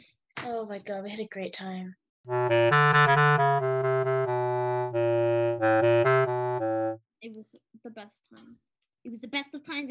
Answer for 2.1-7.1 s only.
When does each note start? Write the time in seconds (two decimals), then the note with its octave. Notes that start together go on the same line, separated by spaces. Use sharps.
2.27 B2
2.49 A#2
2.71 D3
2.93 D3
3.07 C#3
3.16 D3
3.38 C#3
3.60 C3
3.82 C3
4.04 C3
4.26 B2
4.93 A#2
5.60 A2
5.82 A#2
6.05 C3
6.26 B2
6.59 A2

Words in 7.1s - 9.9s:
it was the best time. It was the best of times.